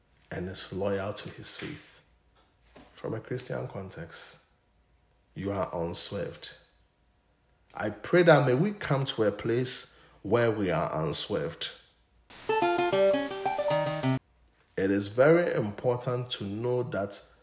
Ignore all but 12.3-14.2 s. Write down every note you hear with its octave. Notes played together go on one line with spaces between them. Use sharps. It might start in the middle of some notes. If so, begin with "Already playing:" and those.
A4
F4
F4
G3
C#4
G4
G5
D5
D#3
D#3
C3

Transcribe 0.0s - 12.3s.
and is loyal to his faith. From a Christian context, you are unswerved. I pray that may we come to a place where we are unswerved.